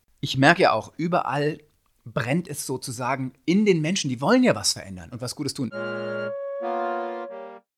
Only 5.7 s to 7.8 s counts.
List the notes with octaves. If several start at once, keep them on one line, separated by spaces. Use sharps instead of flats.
A#2 G#3 C#5 F6
A#3 B3 F4
G3 A#3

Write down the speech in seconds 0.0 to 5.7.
Ich merke ja auch, überall brennt es sozusagen in den Menschen. Die wollen ja was verändern und was Gutes tun.